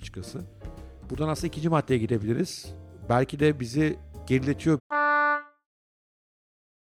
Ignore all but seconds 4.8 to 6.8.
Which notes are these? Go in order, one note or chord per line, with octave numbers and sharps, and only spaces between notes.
D4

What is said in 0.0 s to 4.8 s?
açıkçası. Buradan aslında ikinci maddeye gidebiliriz. Belki de bizi geriletiyor